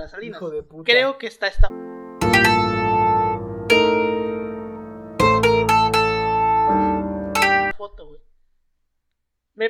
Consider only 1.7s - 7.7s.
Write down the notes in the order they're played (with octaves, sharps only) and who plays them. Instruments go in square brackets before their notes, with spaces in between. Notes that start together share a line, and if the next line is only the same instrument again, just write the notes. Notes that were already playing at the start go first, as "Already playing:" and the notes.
Already playing: [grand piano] F3 A3 C4
[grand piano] A1 G2 F3 A#3 [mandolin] A4
[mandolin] G4
A4
[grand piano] A2 A3 D#4 A4 [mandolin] A#4
[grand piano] A1 A2 A3 [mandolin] C5
[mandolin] A#4
A4
A4
[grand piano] D#2 D#3 G3 D4
[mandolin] A4
G4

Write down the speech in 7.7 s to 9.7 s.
foto, güey. Me